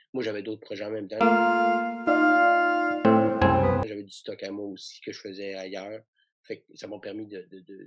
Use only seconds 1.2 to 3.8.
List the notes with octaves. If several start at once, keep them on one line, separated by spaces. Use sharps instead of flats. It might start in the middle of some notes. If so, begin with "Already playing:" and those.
A3 A#3 F4
D#4 F4 D5 F5
A2 A3 C4
C2 F#2 C#3 C4 G#5
B3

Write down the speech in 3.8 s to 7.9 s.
J'avais du stock à moi aussi que je faisais ailleurs. Fait que ça m'a permis de, de,